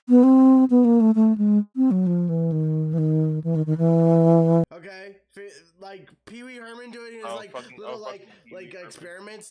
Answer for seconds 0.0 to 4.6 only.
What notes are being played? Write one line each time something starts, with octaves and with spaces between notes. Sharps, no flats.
B3
C4
B3
A#3
A3
A3
G#3
C4
F#3
F3
E3
D#3
E3
D#3
E3
D#3
D#3
E3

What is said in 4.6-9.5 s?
Okay. F- Like Pee Wee Herman doing his Oh, like fucking- little oh, like fucking Pee-wee like Herman. experiments.